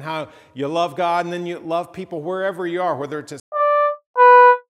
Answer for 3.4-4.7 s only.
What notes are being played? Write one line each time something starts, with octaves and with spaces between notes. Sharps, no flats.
D5
B4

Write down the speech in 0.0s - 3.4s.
how you love God and then you love people wherever you are, whether it's at